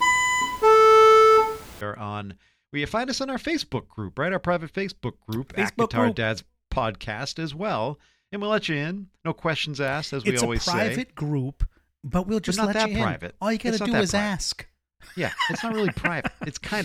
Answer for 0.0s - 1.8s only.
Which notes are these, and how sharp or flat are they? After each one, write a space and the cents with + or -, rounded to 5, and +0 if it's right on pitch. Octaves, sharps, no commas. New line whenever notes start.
B5 +25
A4 -5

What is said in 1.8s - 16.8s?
are on, we find us on our Facebook group, right? Our private Facebook group at Guitar group. Dads Podcast as well. And we'll let you in. No questions asked, as we It's always say. It's a private say. group, but we'll just not let that you in. private. All you got to do is private. ask. Yeah, it's not really private. It's kind